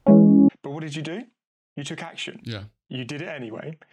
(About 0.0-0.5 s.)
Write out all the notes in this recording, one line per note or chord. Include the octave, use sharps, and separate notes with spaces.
E3 G#3 C#4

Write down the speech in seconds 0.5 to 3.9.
But what did you do? You took action. Yeah. You did it anyway.